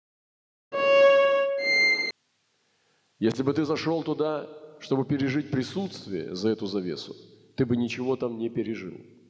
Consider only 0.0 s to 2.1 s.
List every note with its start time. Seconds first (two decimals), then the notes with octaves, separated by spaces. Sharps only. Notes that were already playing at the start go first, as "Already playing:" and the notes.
0.75 C#5
1.61 C7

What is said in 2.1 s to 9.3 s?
Если бы ты зашел туда, чтобы пережить присутствие за эту завесу, ты бы ничего там не пережил,